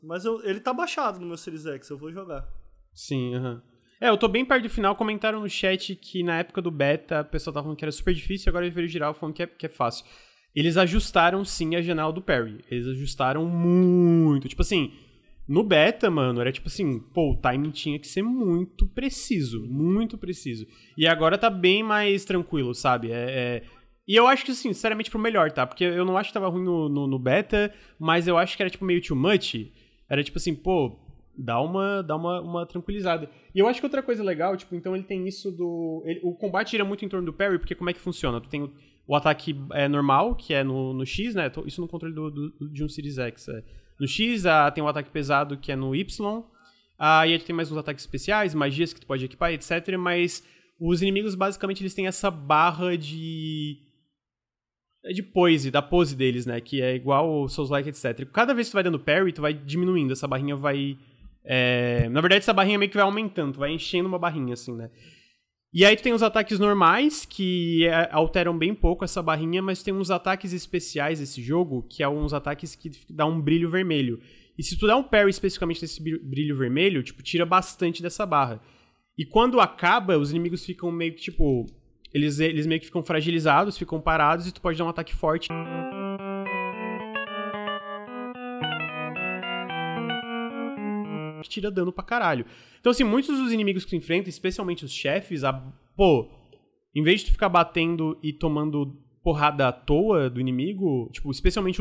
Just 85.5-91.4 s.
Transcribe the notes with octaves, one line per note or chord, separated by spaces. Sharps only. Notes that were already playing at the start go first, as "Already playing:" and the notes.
Already playing: E3 G4
C4
G3
G3
F#3 B4
A3
A3
C#5
G#3 D5
G#3
D5
G#3
B3
B3
D#3 F#5
F5
E5
B3 D#5
F#3 E5
B3 F5
E3 G5
A#3
F#5
A#3
C#4
G#3
D#3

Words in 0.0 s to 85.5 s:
Mas eu, ele tá baixado no meu Series X, eu vou jogar. Sim, aham. Uhum. É, eu tô bem perto do final. Comentaram no chat que na época do beta a pessoa tava falando que era super difícil, agora eles geral falando que é, que é fácil. Eles ajustaram sim a janela do parry. Eles ajustaram muito. Tipo assim, no beta, mano, era tipo assim, pô, o timing tinha que ser muito preciso. Muito preciso. E agora tá bem mais tranquilo, sabe? É, é... E eu acho que, assim, sinceramente, pro melhor, tá? Porque eu não acho que tava ruim no, no, no beta, mas eu acho que era, tipo, meio too much. Era tipo assim, pô, dá uma, dá uma, uma tranquilizada. E eu acho que outra coisa legal, tipo, então ele tem isso do. Ele, o combate gira muito em torno do parry, porque como é que funciona? Tu tem o, o ataque é, normal, que é no, no X, né? Isso no controle do, do, de um Series X. É. No X a, tem o ataque pesado, que é no Y. Aí a tem mais uns ataques especiais, magias que tu pode equipar, etc. Mas os inimigos, basicamente, eles têm essa barra de de pose, da pose deles, né? Que é igual o Souls-like, etc. Cada vez que tu vai dando parry, tu vai diminuindo, essa barrinha vai é, na verdade, essa barrinha meio que vai aumentando, vai enchendo uma barrinha, assim, né? E aí tu tem os ataques normais, que é, alteram bem pouco essa barrinha, mas tem uns ataques especiais desse jogo, que é uns ataques que dá um brilho vermelho. E se tu dá um parry especificamente desse brilho vermelho, tipo, tira bastante dessa barra. E quando acaba, os inimigos ficam meio que, tipo... Eles, eles meio que ficam fragilizados, ficam parados, e tu pode dar um ataque forte